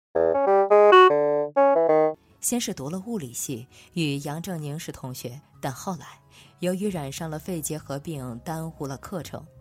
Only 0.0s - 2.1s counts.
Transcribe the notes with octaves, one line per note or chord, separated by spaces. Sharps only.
E2
C#4
G3
G#3
F#4
D3
C#4
E3
D#3